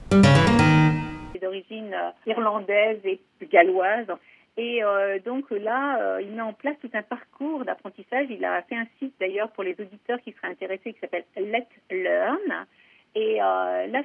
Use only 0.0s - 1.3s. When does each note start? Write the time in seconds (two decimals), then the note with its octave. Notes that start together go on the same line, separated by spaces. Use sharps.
0.11 G3
0.23 C#3
0.35 E3
0.47 A#3
0.59 D#3